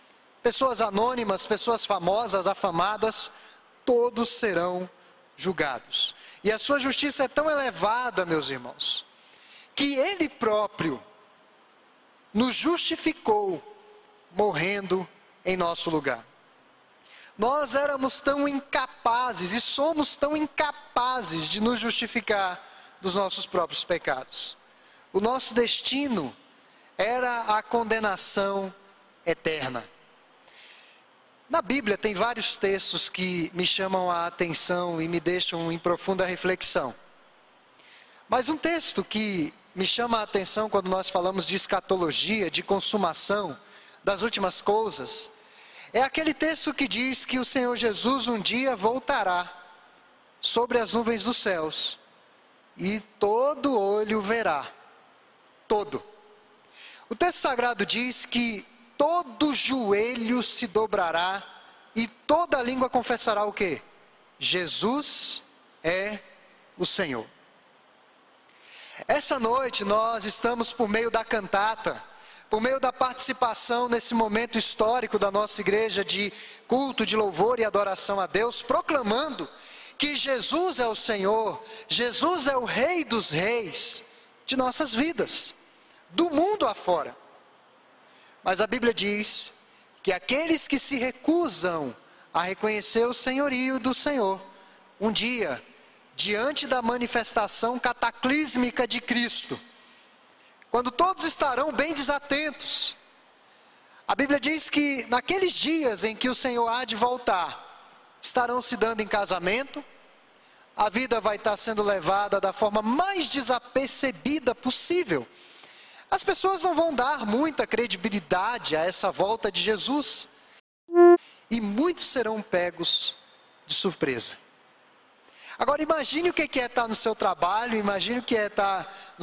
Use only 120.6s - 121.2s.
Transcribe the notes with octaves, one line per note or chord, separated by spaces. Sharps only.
F4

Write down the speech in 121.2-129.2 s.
e muitos serão pegos de surpresa. Agora imagine o que é estar no seu trabalho, imagine o que é estar no